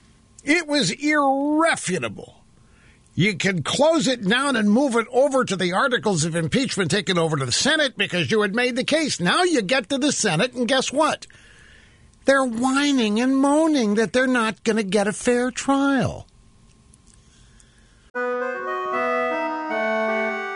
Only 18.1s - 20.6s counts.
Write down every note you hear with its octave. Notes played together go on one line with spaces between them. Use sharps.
B3 B4
C5
F#4
D#5
B3 E5
D#4
A3 F#5
G4